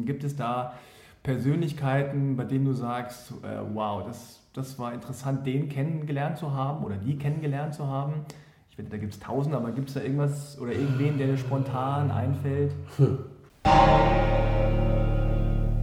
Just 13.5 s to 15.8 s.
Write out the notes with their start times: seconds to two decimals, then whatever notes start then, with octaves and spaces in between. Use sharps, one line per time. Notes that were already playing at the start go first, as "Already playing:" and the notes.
13.65 D1 F2 A2 D3 D#3 G#3 G5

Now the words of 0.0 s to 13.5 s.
Gibt es da Persönlichkeiten, bei denen du sagst, äh, wow, das, das war interessant, den kennengelernt zu haben oder die kennengelernt zu haben? Ich wette, da gibt es tausend, aber gibt es da irgendwas oder irgendwen, der dir spontan einfällt?